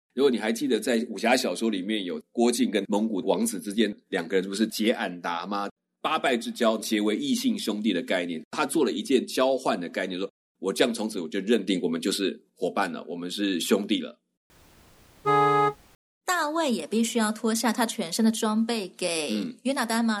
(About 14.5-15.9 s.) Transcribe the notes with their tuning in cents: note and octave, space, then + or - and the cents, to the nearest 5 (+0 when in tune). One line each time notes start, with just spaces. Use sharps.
D3 +0 G#4 +10 G#5 +0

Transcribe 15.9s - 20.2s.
大卫也必须要脱下他全身的装备给约拿丹吗？